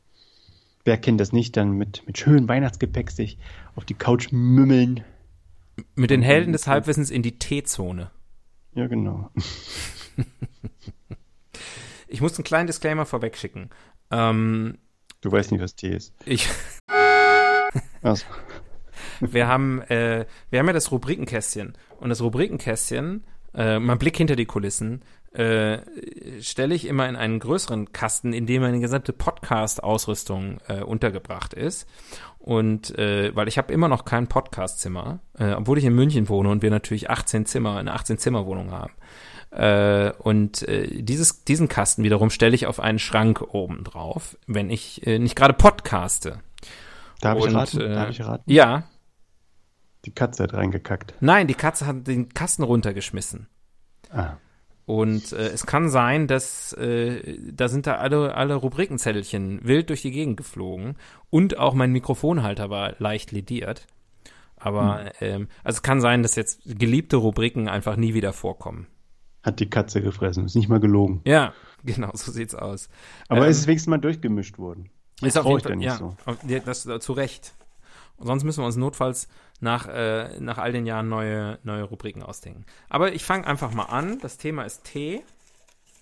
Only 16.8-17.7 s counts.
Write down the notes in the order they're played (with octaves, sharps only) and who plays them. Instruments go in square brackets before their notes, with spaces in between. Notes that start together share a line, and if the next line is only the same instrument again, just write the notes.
[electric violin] G#4 F#5